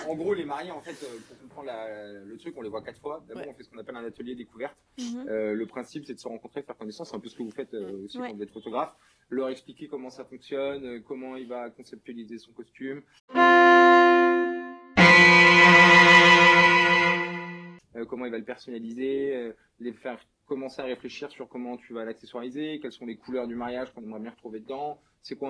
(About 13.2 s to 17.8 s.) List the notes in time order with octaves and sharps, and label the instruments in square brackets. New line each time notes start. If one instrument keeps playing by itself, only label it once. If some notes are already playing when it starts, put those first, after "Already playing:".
[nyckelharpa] C4 F4
[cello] F3 B4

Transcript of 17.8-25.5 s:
euh, comment il va le personnaliser, euh, les faire commencer à réfléchir sur comment tu vas l'accessoiriser, quelles sont les couleurs du mariage qu'on aimerait bien retrouver dedans, c'est quoi